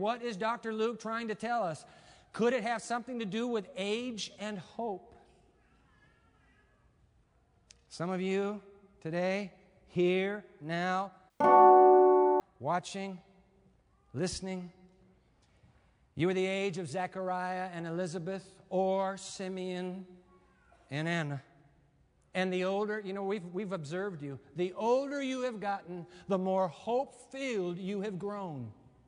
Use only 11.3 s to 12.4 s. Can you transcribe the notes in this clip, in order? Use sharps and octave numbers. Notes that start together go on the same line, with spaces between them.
D4 F#4